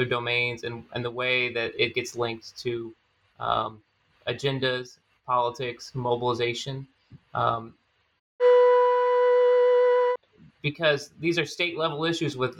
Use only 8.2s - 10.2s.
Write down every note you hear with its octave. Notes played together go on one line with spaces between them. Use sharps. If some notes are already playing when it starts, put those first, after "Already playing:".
B4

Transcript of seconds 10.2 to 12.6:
because these are state level issues with,